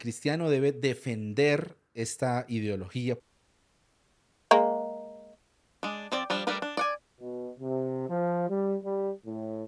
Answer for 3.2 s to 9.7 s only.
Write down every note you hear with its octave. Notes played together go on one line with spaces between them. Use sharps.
G#3 A#3
G#3 D4
F3 C4 D5
F3 G3 D4
G3 A3 D4 A#4 B4
D4
D5 F#5 G#5
B2
C3
F3
G3
G3
A2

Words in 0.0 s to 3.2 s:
cristiano debe defender esta ideología